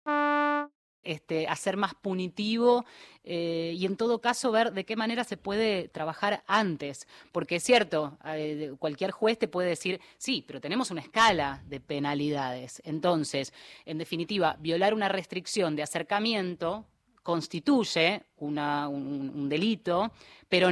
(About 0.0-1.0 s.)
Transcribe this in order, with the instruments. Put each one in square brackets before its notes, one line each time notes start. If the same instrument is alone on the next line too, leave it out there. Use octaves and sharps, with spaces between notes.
[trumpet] D4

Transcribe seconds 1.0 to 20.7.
este, hacer más punitivo eh, y en todo caso ver de qué manera se puede trabajar antes. Porque es cierto, eh, cualquier juez te puede decir, sí, pero tenemos una escala de penalidades. Entonces, en definitiva, violar una restricción de acercamiento constituye una- un, un delito, pero